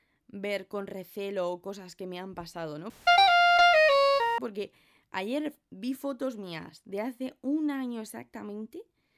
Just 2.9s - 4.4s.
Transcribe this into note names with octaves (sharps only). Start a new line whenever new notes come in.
F5
G5
F5
F5
D#5
C#5
A#4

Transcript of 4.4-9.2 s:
Porque ayer vi fotos mías de hace un año exactamente